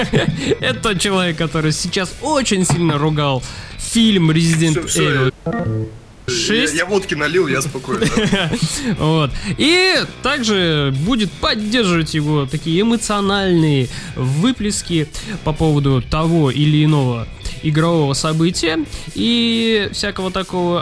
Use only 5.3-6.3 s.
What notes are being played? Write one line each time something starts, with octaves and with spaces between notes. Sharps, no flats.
E3
A#3
F3
A2